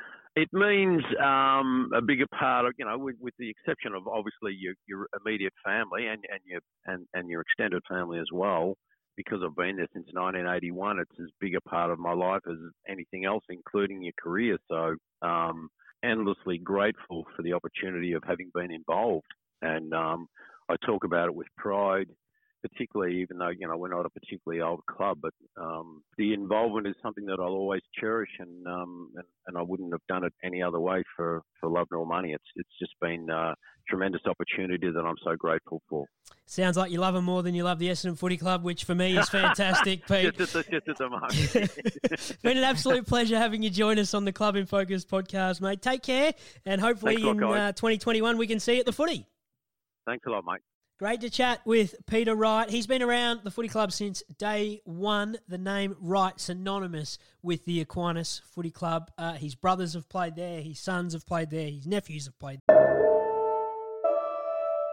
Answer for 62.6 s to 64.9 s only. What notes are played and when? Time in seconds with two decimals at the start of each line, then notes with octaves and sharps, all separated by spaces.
62.69 C#2 D#5
62.99 A4
64.04 D5 E5